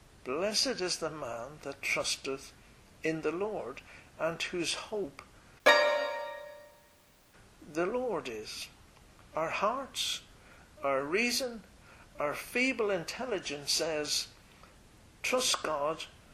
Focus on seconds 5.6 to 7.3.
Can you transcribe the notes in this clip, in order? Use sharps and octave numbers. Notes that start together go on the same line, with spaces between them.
C#5 D5 F5 A#5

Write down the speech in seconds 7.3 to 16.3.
the Lord is. Our hearts, our reason, our feeble intelligence says, Trust God,